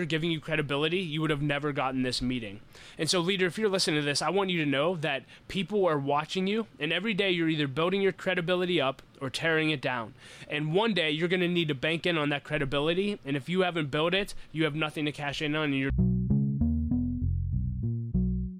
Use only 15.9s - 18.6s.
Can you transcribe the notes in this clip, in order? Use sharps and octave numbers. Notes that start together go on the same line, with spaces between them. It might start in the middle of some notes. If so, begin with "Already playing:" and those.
Already playing: B1
B2 F#3
C#3 G#3
D#2 A#3
F1 B3
F1
B1
A#2
B1 F#3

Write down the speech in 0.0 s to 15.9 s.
giving you credibility, you would have never gotten this meeting. And so, leader, if you're listening to this, I want you to know that people are watching you, and every day you're either building your credibility up or tearing it down. And one day you're going to need to bank in on that credibility. And if you haven't built it, you have nothing to cash in on, and you're